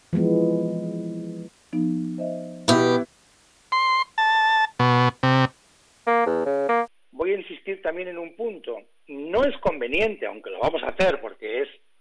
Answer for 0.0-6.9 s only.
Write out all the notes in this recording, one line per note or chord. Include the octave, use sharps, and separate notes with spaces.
E3 F3 G#3 B3
F3 B3 D#4
C5 D#5 E5
B2 B3 E4 G4
C6
A5
B2
C3
A#3
E2
C#3
A#3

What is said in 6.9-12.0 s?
voy a insistir también en un punto. No es conveniente, aunque lo vamos a hacer porque es